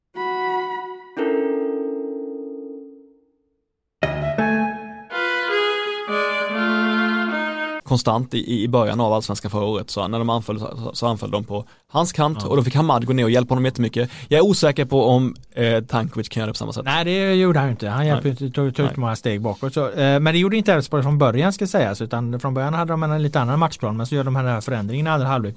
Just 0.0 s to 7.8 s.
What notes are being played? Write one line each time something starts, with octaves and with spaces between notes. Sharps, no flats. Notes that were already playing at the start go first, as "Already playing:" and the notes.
F#4 B5
C#4 D4 E4 A4 A#4
D2 D#5
E5
A3 G#5
F4 B4
G#4
G#3 D5
A3 F4
D#4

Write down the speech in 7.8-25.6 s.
konstant i, i början av allsvenskan förra året, så när de anföll så, så anföll de på hans kant ja. och då fick Hamad gå ner och hjälpa honom jättemycket. Jag är osäker på om eh, Tankovic kan göra det på samma sätt. Nej det gjorde han inte. Han hjälpte tog, tog ut många steg bakåt. Så, eh, men det gjorde inte Elfsborg från början ska sägas utan från början hade de en lite annan matchplan men så gör de den här förändringen i andra halvlek